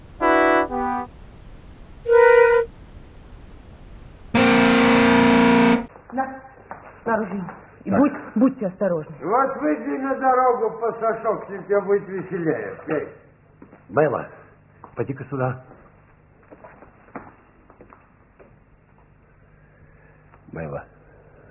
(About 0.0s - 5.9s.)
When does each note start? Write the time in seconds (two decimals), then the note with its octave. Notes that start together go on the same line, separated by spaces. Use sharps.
0.22 D4 E4 F#4 B4
0.70 B3 G4
2.06 A#4 B4
4.35 A#3 C4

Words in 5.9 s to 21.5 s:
На, на ружье. И будь, будьте осторожны. Вот выйди на дорогу, пасашок, тебе будет веселее. Эй. Майла, поди-ка сюда. Майла,